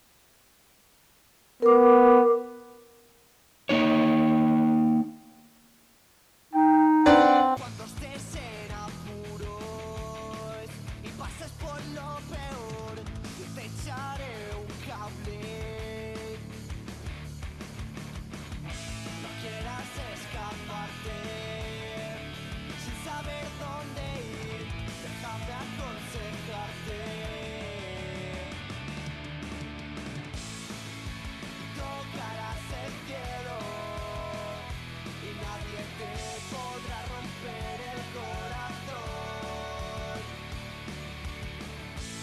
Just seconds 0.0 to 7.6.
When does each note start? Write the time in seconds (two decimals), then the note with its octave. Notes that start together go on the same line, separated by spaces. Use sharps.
1.62 B3 A#4 D6
3.69 A#3 D#4 C#5
6.53 D#4 G5
7.06 C4 D4 B4 D5 F#5